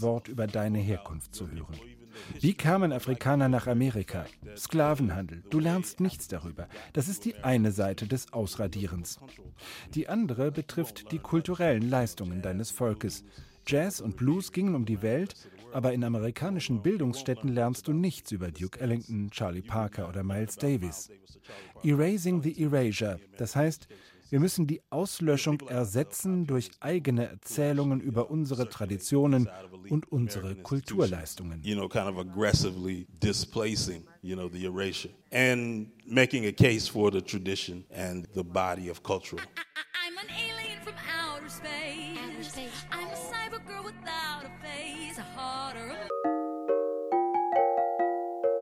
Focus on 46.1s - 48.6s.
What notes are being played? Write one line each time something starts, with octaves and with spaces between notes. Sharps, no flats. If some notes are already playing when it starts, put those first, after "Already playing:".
Already playing: G4 A#4 C#5 D#6
D#4 F5
G4 A#4 C#5
F4 G5
G#5
F5
A#4 C#5 G5
F5
F4 F5
A#4 C#5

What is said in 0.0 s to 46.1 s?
Wort über deine Herkunft zu hören. Wie kamen Afrikaner nach Amerika? Sklavenhandel. Du lernst nichts darüber. Das ist die eine Seite des Ausradierens. Die andere betrifft die kulturellen Leistungen deines Volkes. Jazz und Blues gingen um die Welt, aber in amerikanischen Bildungsstätten lernst du nichts über Duke Ellington, Charlie Parker oder Miles Davis. Erasing the Erasure, das heißt, wir müssen die Auslöschung ersetzen durch eigene Erzählungen über unsere Traditionen und unsere Kulturleistungen. You know, kind of aggressively displacing, you know, the erasure and making a case for the tradition and the body of culture. I'm an alien from outer space. Outer space. I'm girl without a face, a heart or a